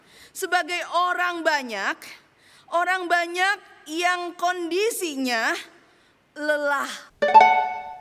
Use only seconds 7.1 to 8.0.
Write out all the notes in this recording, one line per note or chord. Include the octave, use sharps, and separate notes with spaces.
D5
F#5
A5
F#5